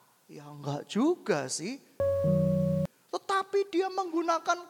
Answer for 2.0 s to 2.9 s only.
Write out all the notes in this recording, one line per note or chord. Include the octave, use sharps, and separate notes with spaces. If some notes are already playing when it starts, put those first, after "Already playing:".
Already playing: F#2 C#5
D#3 F#3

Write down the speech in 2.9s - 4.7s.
Tetapi dia menggunakan